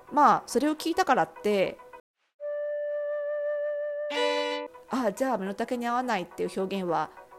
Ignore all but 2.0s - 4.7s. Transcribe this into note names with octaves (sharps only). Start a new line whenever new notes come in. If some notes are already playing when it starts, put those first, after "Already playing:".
D5
D4 B4